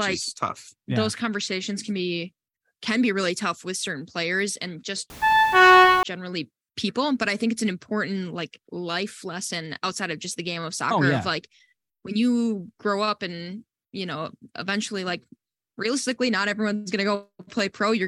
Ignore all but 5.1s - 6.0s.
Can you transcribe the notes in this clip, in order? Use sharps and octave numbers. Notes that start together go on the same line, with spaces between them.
A5
F#4